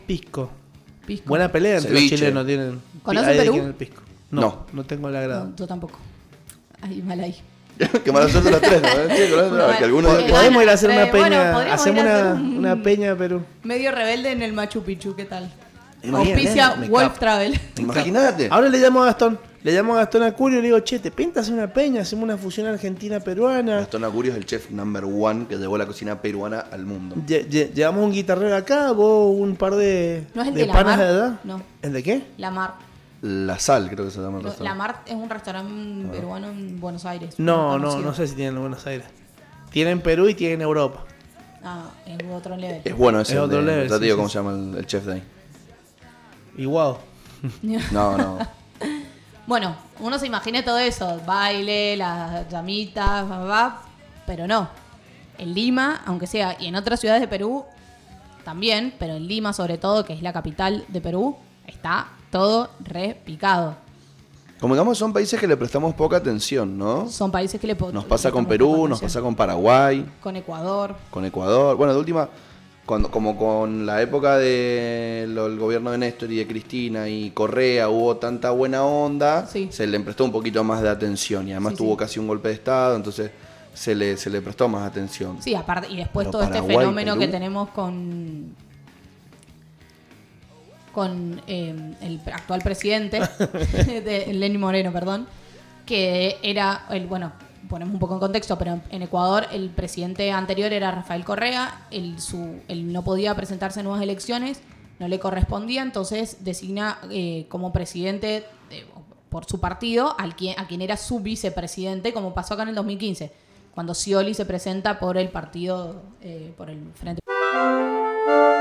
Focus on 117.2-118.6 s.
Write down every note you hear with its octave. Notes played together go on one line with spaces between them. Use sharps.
G4 B4
E5
C4 F5
A4
A4
D4 F5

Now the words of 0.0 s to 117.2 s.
Pisco. Pisco. Buena pelea entre Ceviche. los chilenos tienen. ¿Conoce Hay de Perú? el pisco. No, No. no, tengo el agrado. No, yo tampoco. Ay, mal ahí. Qué mala suerte las tres, ¿no? Sí, que Bueno, que- Podemos ir a hacer una Eh, bueno, peña. podríamos hacemos una, hacer un- una peña, Perú. Medio rebelde en el Machu Picchu, ¿qué tal? Auspicia Wolf. Travel. Imagínate. Ahora le llamo a Gastón. Le llamo a Gastón Acurio y le digo, che, ¿te pintas una peña? Hacemos una fusión argentina-peruana. Gastón Acurio es el chef number one que llevó la cocina peruana al mundo. Lle- lle- Llevamos un guitarrero acá, vos un par de, ¿No es el de de la panas Mar? de edad. No. ¿El de qué? La Mar. La Sal, creo que se llama el No, La restaurante. Mar es un restaurante peruano en Buenos Aires. No, no, no sé si tienen en Buenos Aires. Tienen Perú y tienen Europa. Ah, es otro nivel. Es bueno ese. Es otro de- level, ya te sí, digo sí, cómo sí. se llama el, el chef de ahí. Y wow. No, no. Bueno, uno se imagina todo eso, baile, las llamitas, bla, bla, bla, pero no. En Lima, aunque sea, y en otras ciudades de Perú también, pero en Lima sobre todo, que es la capital de Perú, está todo repicado. Como digamos, son países que le prestamos poca atención, ¿no? Son países que le Nos pasa con Perú, nos pasa con Paraguay, con Ecuador. con Ecuador. Bueno, de última, cuando, como con la época del gobierno de Néstor y de Cristina y Correa hubo tanta buena onda, Sí. se le prestó un poquito más de atención y además Sí, tuvo sí. casi un golpe de Estado, entonces se le, se le prestó más atención. Sí, aparte, y después Pero todo este fenómeno Perú. que tenemos con con eh, el actual presidente, de Lenny Moreno, perdón, que era, el bueno, ponemos un poco en contexto, pero en Ecuador el presidente anterior era Rafael Correa, él, su, él no podía presentarse en nuevas elecciones, no le correspondía, entonces designa eh, como presidente eh, por su partido al quien, a quien era su vicepresidente, como pasó acá en el 2015, cuando Scioli se presenta por el partido, eh, por el Frente